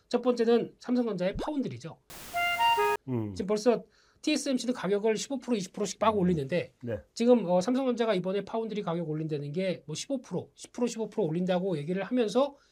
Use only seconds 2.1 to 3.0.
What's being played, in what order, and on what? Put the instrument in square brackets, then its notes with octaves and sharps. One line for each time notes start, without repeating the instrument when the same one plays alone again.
[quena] F5
A#5
G#4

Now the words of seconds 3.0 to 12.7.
음. 지금 벌써 TSMC는 가격을 15% 20%씩 막 올리는데 네. 지금 어, 삼성전자가 이번에 파운드리 가격 올린다는 게 뭐 15% 10% 15% 올린다고 얘기를 하면서